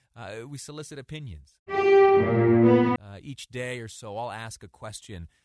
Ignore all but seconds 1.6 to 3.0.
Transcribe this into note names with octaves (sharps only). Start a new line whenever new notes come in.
G4
A#2
B3